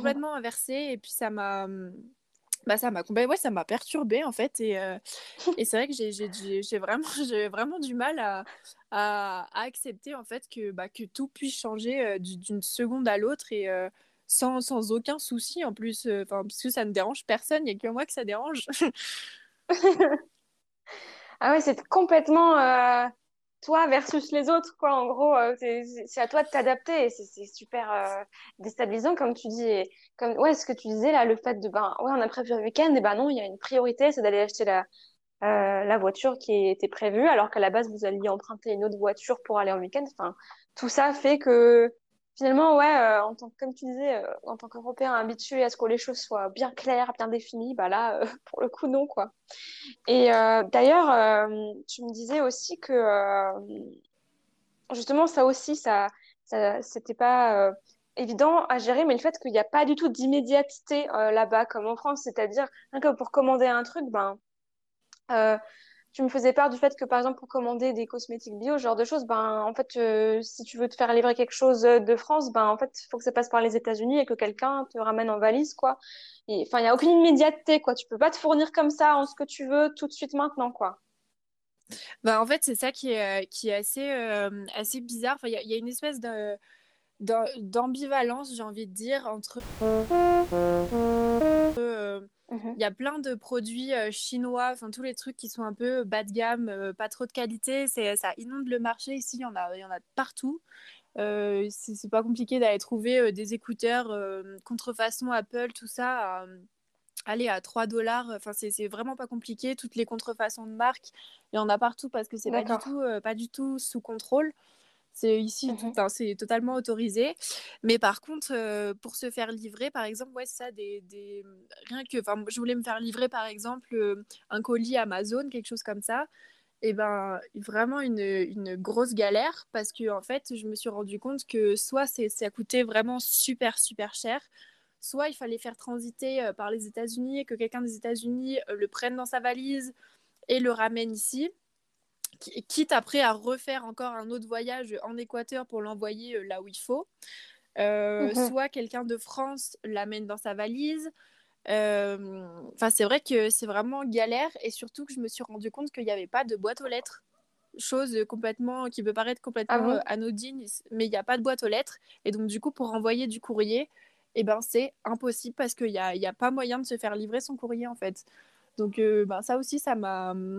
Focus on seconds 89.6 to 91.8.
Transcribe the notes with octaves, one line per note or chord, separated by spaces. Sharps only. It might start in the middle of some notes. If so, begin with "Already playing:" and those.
A3
F4
F3
A#3
D#4